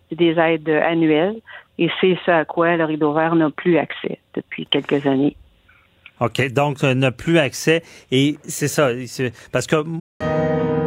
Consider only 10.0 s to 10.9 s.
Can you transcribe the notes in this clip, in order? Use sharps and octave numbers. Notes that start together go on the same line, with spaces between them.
F2 D#3 B3 D#5
F2 D#3 B3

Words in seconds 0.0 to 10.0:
C'est des aides euh, annuelles et c'est ce à quoi le Rideau Vert n'a plus accès depuis quelques années. OK, donc euh, n'a plus accès. Et c'est ça, parce que